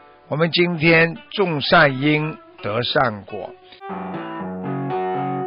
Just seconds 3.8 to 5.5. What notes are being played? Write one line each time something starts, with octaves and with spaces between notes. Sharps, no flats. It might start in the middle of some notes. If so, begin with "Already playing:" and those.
Already playing: G4
F#2
E3
F#2
C#3 F#3
F#2 F#4
C#3 F#3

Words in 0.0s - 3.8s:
我们今天种善因得善果。